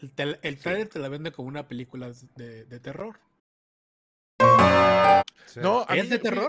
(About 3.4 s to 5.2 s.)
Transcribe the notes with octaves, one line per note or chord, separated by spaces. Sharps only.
A#2 C5 C#6
F#2 D5 F#5
D5 G5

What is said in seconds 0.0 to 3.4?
El, tel- el trailer te la vende como una película de, de terror.